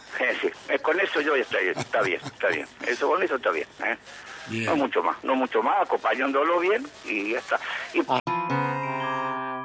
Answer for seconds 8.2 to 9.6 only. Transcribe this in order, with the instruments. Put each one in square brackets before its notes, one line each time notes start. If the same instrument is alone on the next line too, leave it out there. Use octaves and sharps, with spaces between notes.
[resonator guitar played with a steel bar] E3 F3 F4 [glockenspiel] B5 D#7
[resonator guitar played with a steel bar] C#3 [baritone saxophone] B3 [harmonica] C5 A#5
[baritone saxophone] C3 [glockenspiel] D7
[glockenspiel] D6 G#6 G7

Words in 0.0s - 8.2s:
Sí, eh, con eso yo ya estoy, está bien, está bien. Eso con eso está bien. ¿eh? Bien. No mucho más, no mucho más, acompañándolo bien y ya está. Y, Ah.